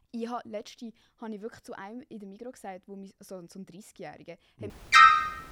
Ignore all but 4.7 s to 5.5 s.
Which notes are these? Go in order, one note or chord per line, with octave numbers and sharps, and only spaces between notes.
D#6 E6 G6 A#6 C7 D7